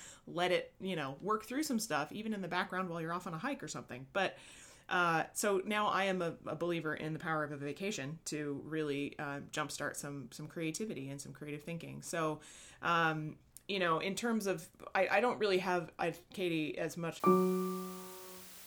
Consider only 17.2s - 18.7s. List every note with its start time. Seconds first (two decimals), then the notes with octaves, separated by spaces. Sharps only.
17.24 F#3 D6